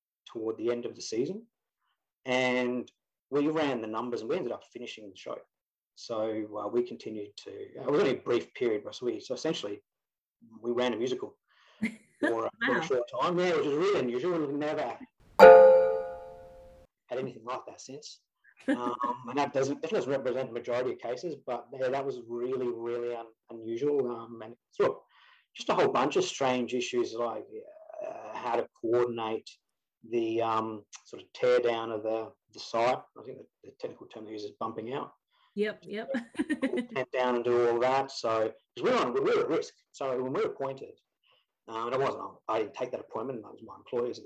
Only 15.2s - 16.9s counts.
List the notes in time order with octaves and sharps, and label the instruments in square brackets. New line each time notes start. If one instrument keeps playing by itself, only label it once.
[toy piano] A4 C5 F5 G#5 A5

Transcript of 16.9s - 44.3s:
had anything like that since. Um, and that doesn't, that doesn't represent the majority of cases, but yeah, that was really, really un, unusual. Um, and sort just a whole bunch of strange issues like uh, how to coordinate the um, sort of tear down of the, the site. I think the, the technical term they use is bumping out. Yep, yep. Tear down and do all that. So, because we're on, we're at risk. So when we're appointed, uh, and I wasn't, I didn't take that appointment, and that was my employers at